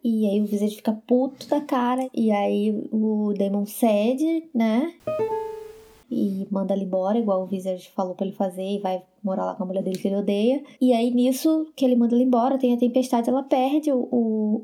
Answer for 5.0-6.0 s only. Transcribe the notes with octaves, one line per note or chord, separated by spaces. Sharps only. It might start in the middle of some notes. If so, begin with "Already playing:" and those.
D#5
A4
G#4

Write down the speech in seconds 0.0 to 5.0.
E aí o Visage fica puto da cara. E aí o Damon cede, né?